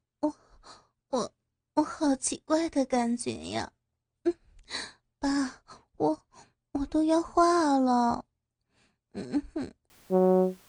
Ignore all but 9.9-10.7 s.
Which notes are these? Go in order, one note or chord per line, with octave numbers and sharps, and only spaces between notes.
F#3